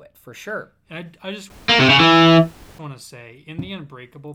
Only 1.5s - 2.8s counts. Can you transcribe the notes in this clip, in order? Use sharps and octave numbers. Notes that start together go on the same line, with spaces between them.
A#3
C3
C#3
E3